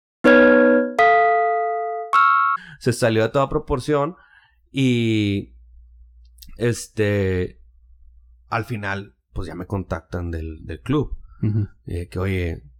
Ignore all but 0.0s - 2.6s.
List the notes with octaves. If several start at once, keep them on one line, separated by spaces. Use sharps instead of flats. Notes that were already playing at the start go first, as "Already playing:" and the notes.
B3 D#4 B4 C#5 F6 G#6
A4 F5 D#6 B6
C#6 E6 F6